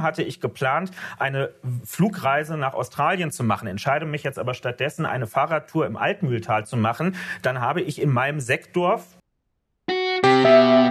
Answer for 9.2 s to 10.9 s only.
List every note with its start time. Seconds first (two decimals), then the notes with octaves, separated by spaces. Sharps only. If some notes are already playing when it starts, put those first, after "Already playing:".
9.89 F#4
10.24 C3 G4
10.45 B2 E5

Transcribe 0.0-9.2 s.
hatte ich geplant, eine Flugreise nach Australien zu machen, entscheide mich jetzt aber stattdessen, eine Fahrradtour im Altmühltal zu machen, dann habe ich in meinem Sektor